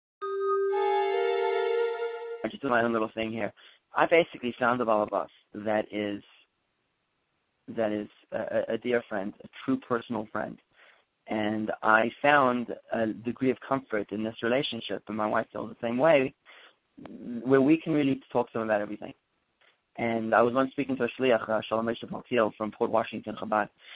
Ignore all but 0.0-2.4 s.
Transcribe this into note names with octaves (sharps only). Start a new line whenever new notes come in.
G4 D#6
A4 F5 G#5
A#4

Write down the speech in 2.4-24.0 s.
I just do my own little thing here. I basically found a balabas that is that is a, a dear friend, a true personal friend, and I found a degree of comfort in this relationship, and my wife feels the same way, where we can really talk to them about everything. And I was once speaking to a shliach, uh, Shalom Paltiel from Port Washington, Chabad.